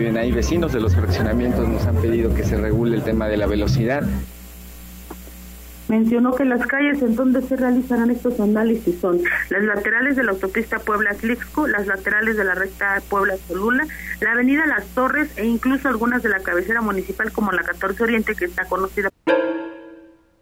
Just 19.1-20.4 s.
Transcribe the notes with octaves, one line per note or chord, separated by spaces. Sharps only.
D#4 E4 A#4 C5 C#5 A5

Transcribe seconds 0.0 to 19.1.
viven ahí, vecinos de los fraccionamientos nos han pedido que se regule el tema de la velocidad. Mencionó que las calles en donde se realizarán estos análisis son las laterales de la autopista Puebla-Tlixco, las laterales de la recta Puebla-Solula, la avenida Las Torres e incluso algunas de la cabecera municipal como la 14 Oriente, que está conocida